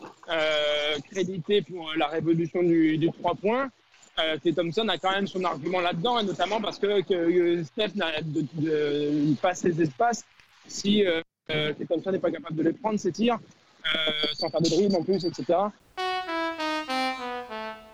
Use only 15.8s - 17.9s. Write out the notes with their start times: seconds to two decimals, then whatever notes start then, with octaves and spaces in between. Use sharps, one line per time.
15.98 F#4
16.28 E4
16.59 D#4
16.89 C4
17.20 B3
17.50 A3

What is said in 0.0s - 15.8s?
euh, crédité pour la révolution du, du 3 points. Euh, Clay Thompson a quand même son argument là-dedans, et notamment parce que, que Steph n'a de, pas ses espaces si euh, euh, Clay Thompson n'est pas capable de les prendre, ses tirs, euh, sans faire de dribble en plus, etc.